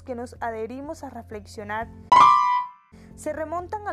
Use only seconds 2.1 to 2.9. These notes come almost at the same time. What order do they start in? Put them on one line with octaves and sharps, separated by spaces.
B5 C6 D6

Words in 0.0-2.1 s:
que nos adherimos a reflexionar,